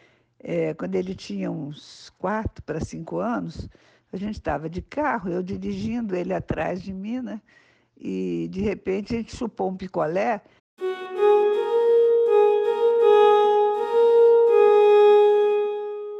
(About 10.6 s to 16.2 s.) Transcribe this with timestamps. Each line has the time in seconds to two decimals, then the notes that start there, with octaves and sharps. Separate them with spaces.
10.80 F#4
11.17 G#4
11.54 A#4
12.28 G#4
12.65 A#4
13.01 G#4
13.76 A#4
14.49 G#4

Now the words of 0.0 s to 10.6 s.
é, quando ele tinha uns 4 para 5 anos, a gente estava de carro, eu dirigindo, ele atrás de mim, né? E de repente a gente chupou um picolé,